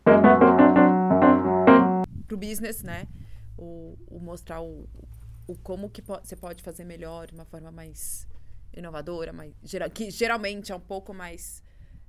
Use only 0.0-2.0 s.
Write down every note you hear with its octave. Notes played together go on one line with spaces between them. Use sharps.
F#2 G#3 A#3
A3 B3
F#3 A#3 C4
C4 D4
F#3 C4 D4
F#2
C4 D4
F#3
A#3 C4
F#3